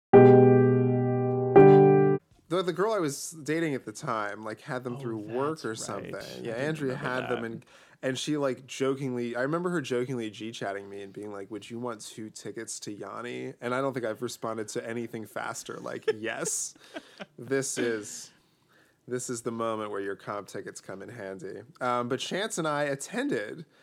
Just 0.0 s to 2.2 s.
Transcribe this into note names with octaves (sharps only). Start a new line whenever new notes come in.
B2 G#3 G4
D3 G3 G4